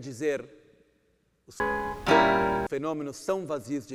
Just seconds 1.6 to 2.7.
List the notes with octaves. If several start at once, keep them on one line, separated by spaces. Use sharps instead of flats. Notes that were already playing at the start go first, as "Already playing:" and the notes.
Already playing: G#3 C#4 G#4 B4
A#2 G3 C#4 E4 A#4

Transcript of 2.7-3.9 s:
fenômenos são vazios de